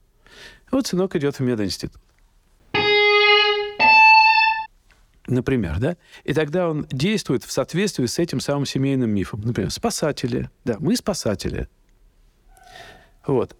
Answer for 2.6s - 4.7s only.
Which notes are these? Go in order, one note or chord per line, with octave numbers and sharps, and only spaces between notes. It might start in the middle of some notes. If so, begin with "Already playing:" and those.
G#4
A5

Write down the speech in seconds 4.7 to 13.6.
Например, да? И тогда он действует в соответствии с этим самым семейным мифом. Например, спасатели. Да, мы спасатели. Вот.